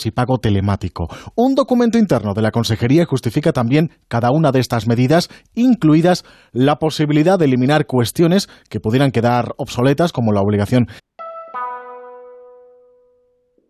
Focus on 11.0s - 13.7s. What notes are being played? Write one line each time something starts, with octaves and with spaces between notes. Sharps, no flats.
E5
B3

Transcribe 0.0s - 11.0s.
y pago telemático. Un documento interno de la Consejería justifica también cada una de estas medidas, incluidas la posibilidad de eliminar cuestiones que pudieran quedar obsoletas, como la obligación